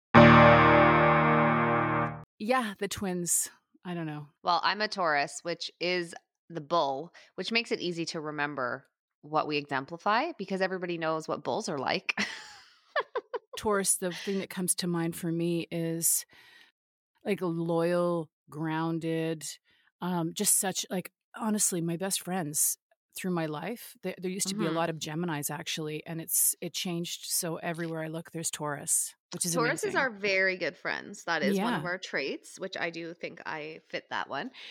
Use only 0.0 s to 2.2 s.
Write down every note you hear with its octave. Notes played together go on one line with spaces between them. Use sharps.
D#2 A#2 D#3 D5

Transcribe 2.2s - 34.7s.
Yeah, the twins. I don't know. Well, I'm a Taurus, which is the bull, which makes it easy to remember what we exemplify because everybody knows what bulls are like. Taurus, the thing that comes to mind for me is like loyal, grounded, um, just such like honestly, my best friends through my life. There, there used to be a Mhm. lot of Geminis actually, and it's it changed. So everywhere I look, there's Taurus, which is Tauruses amazing. are very good friends. That is one of our traits, which I do think I fit that one.